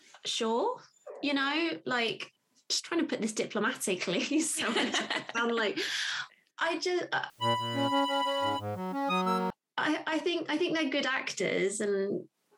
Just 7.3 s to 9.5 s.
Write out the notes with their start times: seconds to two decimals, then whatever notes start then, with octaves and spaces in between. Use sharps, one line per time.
7.41 A#2 B5
7.58 A#2
7.75 C#4
7.91 C#4
8.08 C#4
8.25 C#4
8.42 G#2
8.58 G#2
8.76 F#3
8.93 C#4
9.09 F#3 D#6
9.26 A#3 E6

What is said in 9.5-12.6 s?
I, I think I think they're good actors and